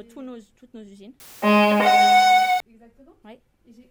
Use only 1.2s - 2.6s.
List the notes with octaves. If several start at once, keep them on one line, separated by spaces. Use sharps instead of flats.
G#3
F#5